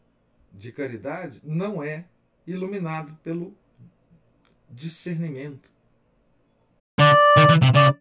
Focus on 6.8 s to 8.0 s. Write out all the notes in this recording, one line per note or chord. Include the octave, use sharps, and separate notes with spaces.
D3 D5
D#3
E3
C3
C#3 D5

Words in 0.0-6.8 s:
de caridade não é iluminado pelo discernimento.